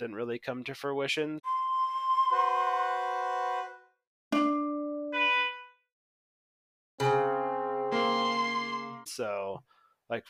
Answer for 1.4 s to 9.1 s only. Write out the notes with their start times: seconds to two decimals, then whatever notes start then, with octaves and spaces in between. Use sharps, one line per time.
1.45 C6
2.31 F#4 B4 C5
4.32 D4
5.13 B4
7.00 C#3 C4
7.92 A#3 C6